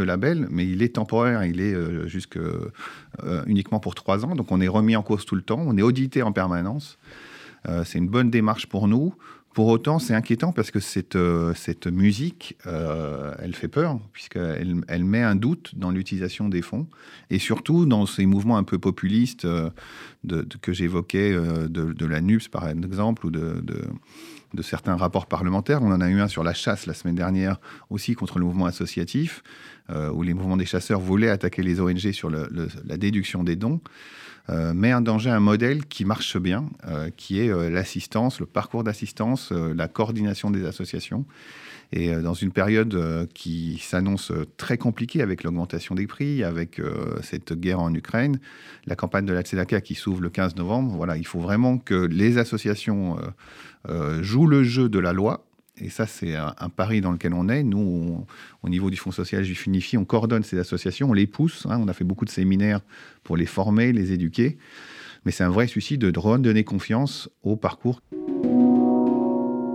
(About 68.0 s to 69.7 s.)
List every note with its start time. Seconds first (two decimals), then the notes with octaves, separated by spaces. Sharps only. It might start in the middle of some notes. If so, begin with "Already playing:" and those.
68.12 D#4 F#4
68.28 C#4 F4
68.43 B3 D#4
68.60 C#4 F4
68.75 D#4 F#4
69.07 C#4 F4